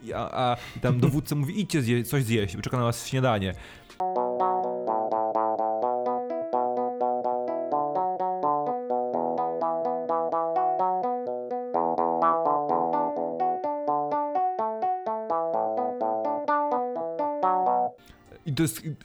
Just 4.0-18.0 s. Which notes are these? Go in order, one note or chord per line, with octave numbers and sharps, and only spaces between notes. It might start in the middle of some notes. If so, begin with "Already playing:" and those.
Already playing: F#3
B2
F#3
B2
A2
A2
A2
A2
B2
B3
E4
B2
B3
B2
B2
E4
D3
F#3
F#3
D3
B3
B2
E2
B3
E3
B3
E3
E3
F#4
F#3
B3
B2
B3
E2
E2
E3
D3
E2
D4
E2
F#4
D4
D3
D4
F#4
A3
F#4
A3
E3
A2
B3
A2
D4
D4
B3
E3
D4
F#3
B2